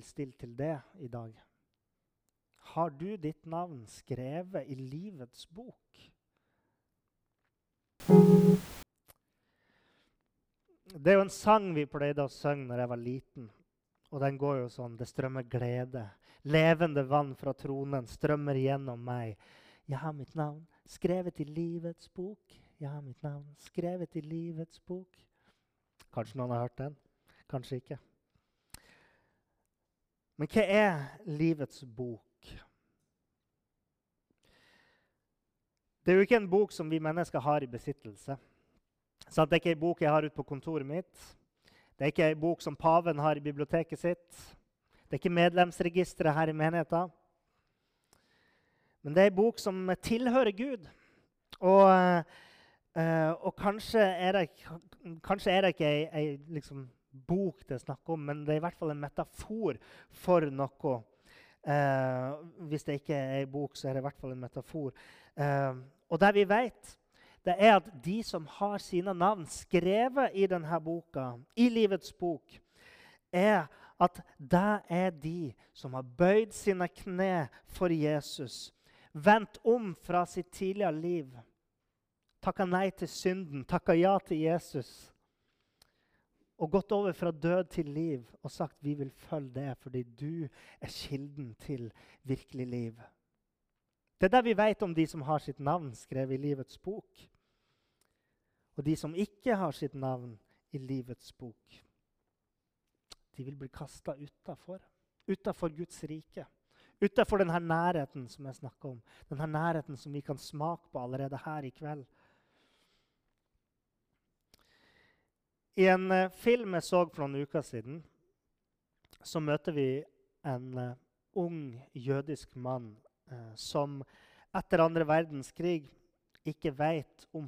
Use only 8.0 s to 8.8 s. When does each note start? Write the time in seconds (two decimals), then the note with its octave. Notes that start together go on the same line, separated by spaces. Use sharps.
8.09 E3 F#3 G#4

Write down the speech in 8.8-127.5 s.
Det er jo en sang vi pleide å synge når jeg var liten. Og den går jo sånn Det strømmer glede. Levende vann fra tronen strømmer gjennom meg. Jeg har mitt navn skrevet i livets bok. Jeg har mitt navn skrevet i livets bok. Kanskje noen har hørt den? Kanskje ikke. Men hva er livets bok? Det er jo ikke en bok som vi mennesker har i besittelse. Så det er ikke en bok jeg har ute på kontoret mitt. Det er ikke en bok som paven har i biblioteket sitt. Det er ikke medlemsregisteret her i menigheten. Men det er en bok som tilhører Gud. Og, uh, og kanskje, er det, ikke ei, liksom, bok det er snakk om, men det er i hvert fall en metafor for noe. Eh, hvis det ikke er ei bok, så er det i hvert fall en metafor. Uh, og det vi vet, det er at de som har sine navn skrevet i denne boka, i livets bok, er at det er de som har bøyd sine kne for Jesus, vendt om fra sitt tidligere liv, takka nei til synden, takka ja til Jesus og gått over fra død til liv og sagt vi vil følge det fordi du er kilden til virkelig liv. Det er det vi vet om de som har sitt navn skrevet i livets bok. Og de som ikke har sitt navn i livets bok, de vil bli kasta utafor. Utafor Guds rike. Utafor denne nærheten som jeg snakker om. Denne nærheten som vi kan smake på allerede her i kveld. I en uh, film jeg så for noen uker siden, så møter vi en uh, ung jødisk mann som etter andre verdenskrig ikke vet om